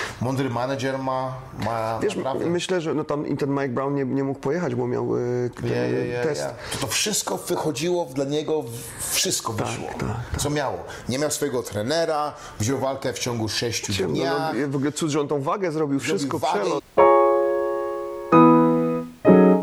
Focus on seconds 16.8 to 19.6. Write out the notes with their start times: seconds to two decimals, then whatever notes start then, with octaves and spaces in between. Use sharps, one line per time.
16.97 F4 G#4 C#5 G#5 A#5 C#6
18.32 E3 B3 D#6
19.25 F#3 C#4 D#4 G#4 A4 D#5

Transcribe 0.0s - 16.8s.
mądry manager ma, ma Wiesz, naprawdę. myślę, że no tam ten Mike Brown nie, nie mógł pojechać, bo miał ten, Ja, ja, ja, test. To, to wszystko wychodziło dla niego, wszystko wyszło. tak, Co miało? Nie miał swojego trenera, wziął walkę w ciągu 6 No, dni. no, w ogóle cud, że on tą wagę zrobił, wszystko, wagę, przelot.